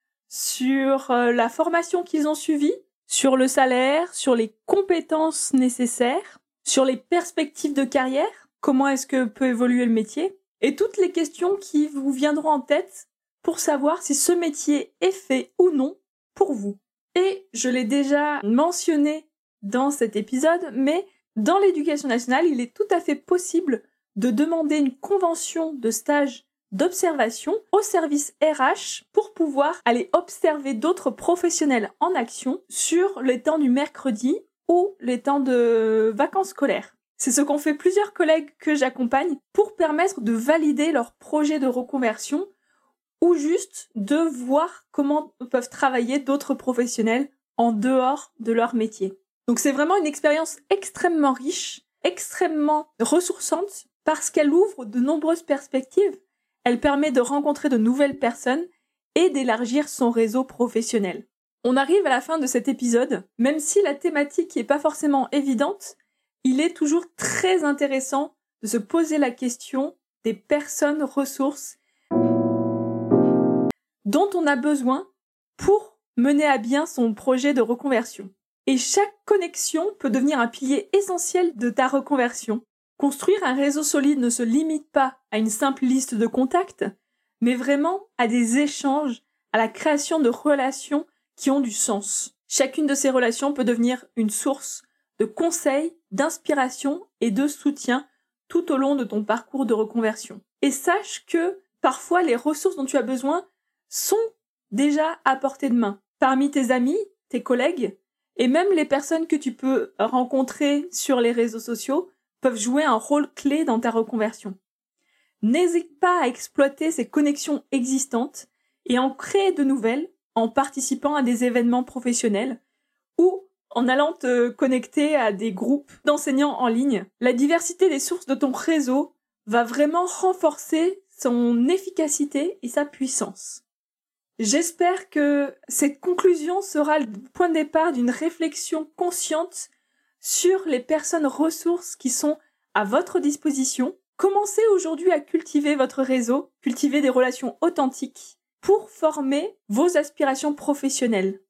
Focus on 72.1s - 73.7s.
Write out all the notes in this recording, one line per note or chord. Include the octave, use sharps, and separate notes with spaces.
A#2 F#3 B3 E4
C3 F3 A#3 D#4 G4